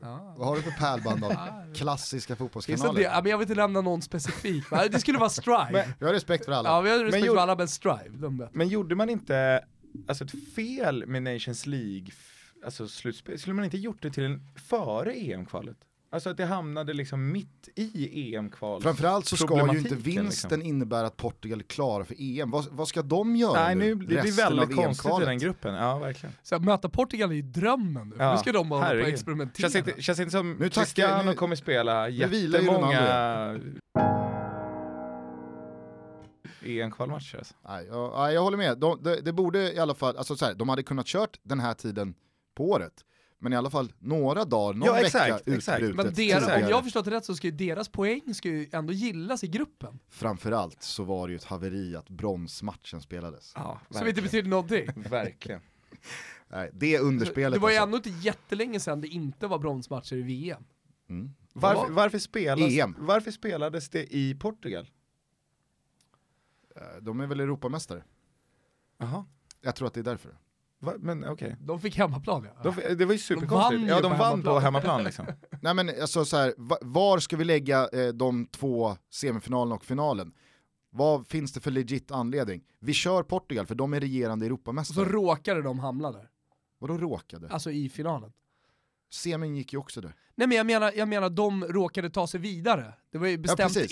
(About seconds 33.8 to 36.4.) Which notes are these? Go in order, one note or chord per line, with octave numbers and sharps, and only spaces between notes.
B1 G#2 D#3 G5 G#5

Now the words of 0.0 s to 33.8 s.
Ja. Vad har du för pärlband av klassiska fotbollskanaler? det? Men jag vill inte nämna någon specifik, det skulle vara Strive. Men- Jag har respekt för alla. ja, vi har respekt gjorde- för alla, men Strive, de. Men gjorde man inte, alltså ett fel med Nations League, alltså slutspel, skulle man inte gjort det till en före EM-kvalet? Alltså att det hamnade liksom mitt i EM-kval. Framförallt så ska ju inte Problematiken, vinsten liksom. innebära att Portugal är klara för EM. Vad, vad ska de göra Nej, nu, det blir väldigt av konstigt i EM-kvalet? den gruppen. Ja, verkligen. Så att möta Portugal är ju drömmen nu. Ja, nu ska de hålla på experimentera. Känns inte, känns inte som Nu tackar- Cristiano nu- kommer spela jättemånga